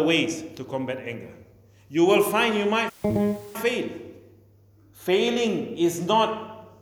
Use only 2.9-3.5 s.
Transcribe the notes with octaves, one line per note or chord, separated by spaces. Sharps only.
G#3
A2
G#3